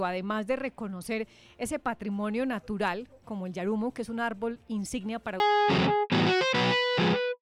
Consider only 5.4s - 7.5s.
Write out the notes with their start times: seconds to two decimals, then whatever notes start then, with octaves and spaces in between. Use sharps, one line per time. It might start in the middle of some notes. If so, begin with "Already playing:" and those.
Already playing: G#4
5.69 E2 C#3 F#3 A3 C4
6.12 A2 E3 G3 B3 F#4
6.26 F#4
6.41 C5
6.54 B2 F#3 B3 B4
6.97 D3 F3 G#3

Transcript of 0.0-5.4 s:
además de reconocer ese patrimonio natural como el Yarumo, que es un árbol insignia para